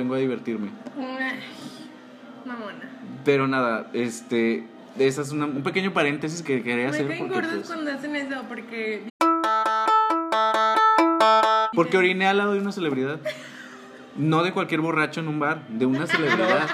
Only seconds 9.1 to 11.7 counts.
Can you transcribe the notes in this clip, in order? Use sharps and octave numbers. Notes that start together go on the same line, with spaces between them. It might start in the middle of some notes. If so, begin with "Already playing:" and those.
E4
A3
A3
A4
E4
A3
A3
A4
E4
A3
A3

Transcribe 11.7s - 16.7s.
porque oriné al lado de una celebridad. No de cualquier borracho en un bar, de una No celebridad.